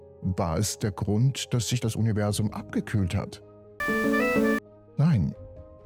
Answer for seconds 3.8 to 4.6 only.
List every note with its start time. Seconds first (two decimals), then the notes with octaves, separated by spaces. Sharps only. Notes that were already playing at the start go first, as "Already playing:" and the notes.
Already playing: D5
3.88 A3
4.04 A3 C#4
4.12 D5
4.19 B3 E5
4.36 A3 C#4
4.43 D5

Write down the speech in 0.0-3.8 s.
War es der Grund, dass sich das Universum abgekühlt hat?